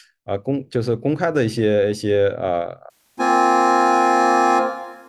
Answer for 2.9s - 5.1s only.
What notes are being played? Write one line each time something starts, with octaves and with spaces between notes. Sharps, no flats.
A#3 C4 F4 G#5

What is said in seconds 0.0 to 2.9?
啊，公就是公开的一些一些呃